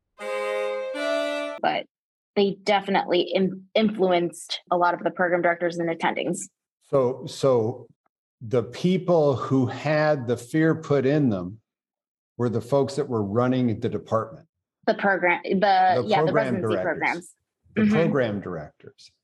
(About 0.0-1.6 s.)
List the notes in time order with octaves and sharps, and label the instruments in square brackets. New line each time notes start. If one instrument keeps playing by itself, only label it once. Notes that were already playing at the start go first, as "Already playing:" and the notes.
[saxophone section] G#3 D#5 [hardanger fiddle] C5
[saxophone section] D4 [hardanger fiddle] E5 D6